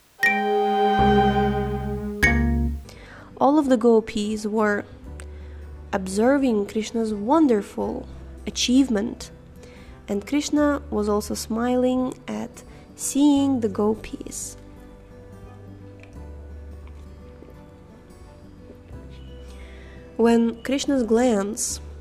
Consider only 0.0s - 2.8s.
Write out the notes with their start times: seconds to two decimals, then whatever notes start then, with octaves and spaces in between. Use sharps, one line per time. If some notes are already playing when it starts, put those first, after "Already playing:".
0.23 G#3 G5 A#6 D7
0.99 C2
2.23 C#2 A#3 G#6 A#6 C#7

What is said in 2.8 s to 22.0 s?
All of the gopis were observing Krishna's wonderful achievement, and Krishna was also smiling at seeing the gopis. When Krishna's glance